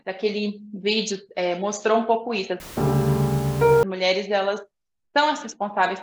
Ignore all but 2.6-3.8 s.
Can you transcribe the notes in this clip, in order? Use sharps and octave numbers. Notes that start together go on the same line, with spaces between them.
D2 C#3 G3 A4
A#4